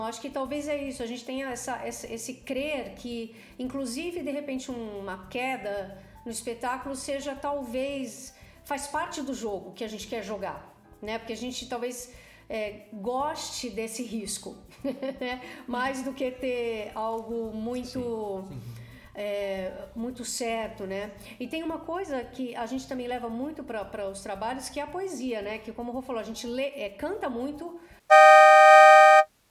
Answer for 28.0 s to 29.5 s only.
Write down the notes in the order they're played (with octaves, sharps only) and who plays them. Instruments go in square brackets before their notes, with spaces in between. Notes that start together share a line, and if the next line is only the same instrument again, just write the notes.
[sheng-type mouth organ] D#5 G5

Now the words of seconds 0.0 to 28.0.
Acho que talvez é isso. A gente tenha essa, essa- esse crer que, inclusive, de repente, uma queda no espetáculo seja talvez faz parte do jogo que a gente quer jogar, né? Porque a gente talvez é, goste desse risco, né? mais do que ter algo muito é, muito certo, né? E tem uma coisa que a gente também leva muito para os trabalhos, que é a poesia, né? Que como o Rô falou, a gente lê, é, canta muito,